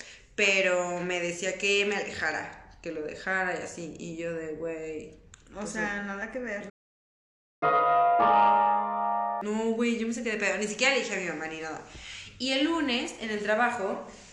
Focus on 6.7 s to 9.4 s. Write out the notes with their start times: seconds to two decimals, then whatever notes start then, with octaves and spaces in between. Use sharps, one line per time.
7.62 B4 C#5 D#5 F5
8.19 G#3 A#4 D5 G#5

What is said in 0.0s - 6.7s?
pero me decía que me alejara, que lo dejara y así. Y yo de, güey. O pues, sea, nada que ver.